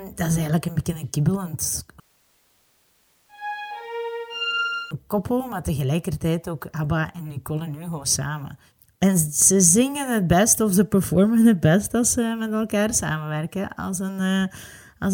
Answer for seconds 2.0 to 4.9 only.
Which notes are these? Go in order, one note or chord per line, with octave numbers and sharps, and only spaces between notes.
G#5
A#4
F6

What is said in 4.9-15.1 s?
koppel, maar tegelijkertijd ook Abba en Nicole en Hugo samen. En ze zingen het best of ze performen het best als ze met elkaar samenwerken. Als een, uh, als